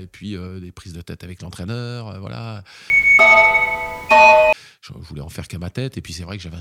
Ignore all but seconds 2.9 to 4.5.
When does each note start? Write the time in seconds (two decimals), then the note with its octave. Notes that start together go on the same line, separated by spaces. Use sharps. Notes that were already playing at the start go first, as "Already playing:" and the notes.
Already playing: C#7
3.19 B4 E5 A5 D#6
4.10 B4 D#5 A5 C#6 D#7